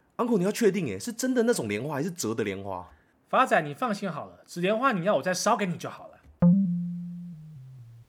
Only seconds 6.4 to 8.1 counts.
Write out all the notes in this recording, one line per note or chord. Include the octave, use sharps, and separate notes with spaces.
F3
G3
F3
D#3
C3
A#2